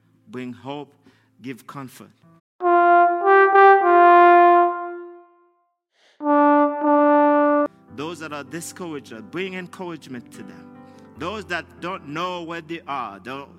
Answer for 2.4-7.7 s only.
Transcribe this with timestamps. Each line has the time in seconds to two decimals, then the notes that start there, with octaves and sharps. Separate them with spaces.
2.63 F4
3.24 G4
3.54 G4
3.84 F4
6.23 D4
6.84 D4